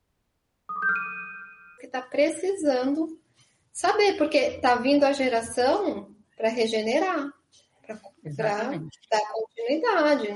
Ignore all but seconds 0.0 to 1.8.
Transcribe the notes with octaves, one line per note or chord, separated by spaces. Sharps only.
D#6
D6
G6
F6
D#7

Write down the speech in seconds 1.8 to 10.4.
que está precisando saber, porque está vindo a geração para regenerar, para dar continuidade,